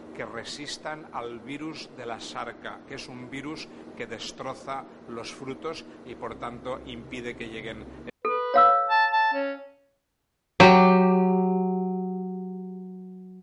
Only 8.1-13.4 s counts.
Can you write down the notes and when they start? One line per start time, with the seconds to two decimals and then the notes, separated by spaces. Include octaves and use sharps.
8.25 A4 B4
8.54 C#5 F5 E6
8.90 A5
9.13 A5
9.34 C#4
10.60 F#3 G4